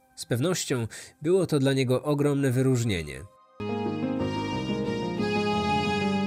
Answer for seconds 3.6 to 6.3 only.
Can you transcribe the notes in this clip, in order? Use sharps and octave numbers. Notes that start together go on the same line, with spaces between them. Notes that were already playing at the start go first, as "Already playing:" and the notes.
Already playing: G#2 G#4
A#3
D#3
C4
G#1 A#4
D#3
C2
G#3
A#1 A#4
F3
G#2 G#4
G#3
F1
D3
G2
G3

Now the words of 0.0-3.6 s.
Z pewnością było to dla niego ogromne wyróżnienie.